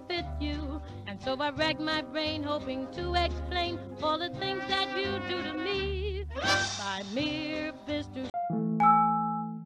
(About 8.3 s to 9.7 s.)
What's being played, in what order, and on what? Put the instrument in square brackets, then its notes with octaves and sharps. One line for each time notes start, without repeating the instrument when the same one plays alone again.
[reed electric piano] F5
E3 A3
[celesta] G#5 E6